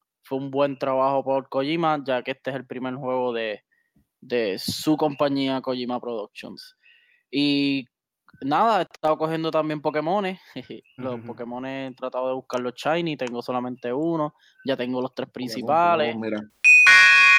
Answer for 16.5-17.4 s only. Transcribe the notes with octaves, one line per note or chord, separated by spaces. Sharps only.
D#7 E7
C#6 F#6 G#6 A#6 C7 D7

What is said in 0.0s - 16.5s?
fue un buen trabajo por Kojima, ya que este es el primer juego de, su compañía Kojima Productions. Y nada, he estado cogiendo también Pokémon. los Pokémon he tratado de buscar los Shiny, tengo solamente uno. Ya tengo los tres principales.